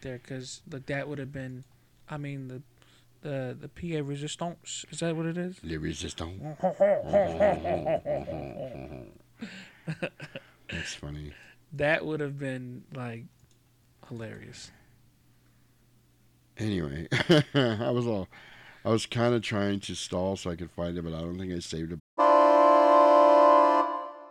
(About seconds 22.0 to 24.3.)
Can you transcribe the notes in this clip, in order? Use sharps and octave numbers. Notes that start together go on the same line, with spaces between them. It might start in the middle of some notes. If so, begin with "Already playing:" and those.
D4 E4 F4 C5 D5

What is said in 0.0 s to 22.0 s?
there because look, that would have been, I mean the, the the PA resistance is that what it is? Le resistance. That's funny. That would have been like hilarious. Anyway, I was all, I was kind of trying to stall so I could find it, but I don't think I saved it